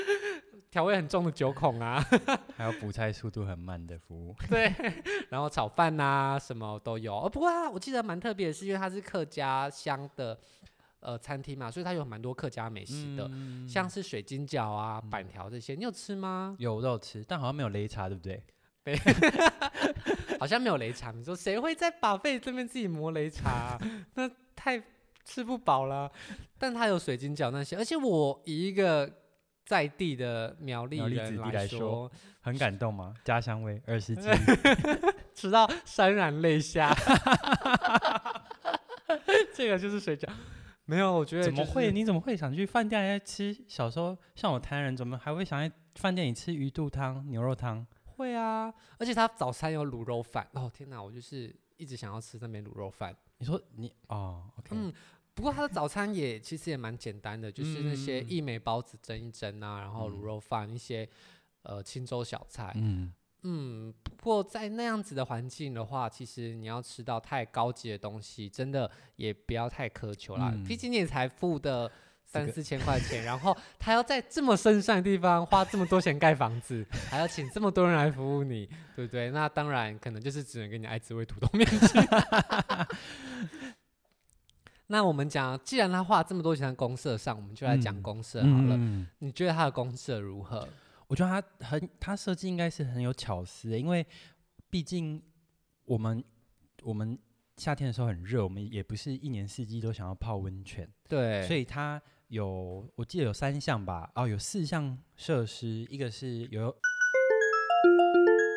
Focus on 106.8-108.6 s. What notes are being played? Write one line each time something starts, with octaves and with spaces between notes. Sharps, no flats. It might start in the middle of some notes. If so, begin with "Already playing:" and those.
F#6
F#6
C5
A4
G#6
E6
F5
F4
F5
F4
A4
G#6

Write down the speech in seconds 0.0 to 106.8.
调味很重的九孔啊，还有补菜速度很慢的服务， 对，然后炒饭呐、啊、什么都有。哦，不过啊我记得蛮特别的是，因为它是客家乡的呃餐厅嘛，所以它有蛮多客家美食的，嗯、像是水晶饺啊、板条这些，你有吃吗？有，我都有吃，但好像没有擂茶，对不对？对，好像没有擂茶。你说谁会在 buffet 这边自己磨擂茶、啊？那太吃不饱了。但它有水晶饺那些，而且我以一个。在地的苗栗人来说，很感动吗？家乡味二十几，吃到潸然泪下。这个就是水饺，没有，我觉得、就是、怎么会？你怎么会想去饭店来吃？小时候像我台南人，怎么还会想在饭店里吃鱼肚汤、牛肉汤？会啊，而且他早餐有卤肉饭。哦天哪，我就是一直想要吃那边卤肉饭。你说你哦，OK，嗯。不过他的早餐也其实也蛮简单的，就是那些一美包子蒸一蒸啊，然后卤肉饭一些呃青州小菜。嗯嗯。不过在那样子的环境的话，其实你要吃到太高级的东西，真的也不要太苛求啦。毕竟你也才付的三四千块钱，然后他要在这么深山的地方花这么多钱盖房子， 还要请这么多人来服务你，对不对？那当然可能就是只能给你爱滋味土豆面筋。那我们讲，既然他花这么多钱在公社上，我们就来讲公社好了。嗯嗯、你觉得他的公社如何？我觉得他很，他设计应该是很有巧思的，因为毕竟我们我们夏天的时候很热，我们也不是一年四季都想要泡温泉，对，所以他有，我记得有三项吧，哦，有四项设施，一个是游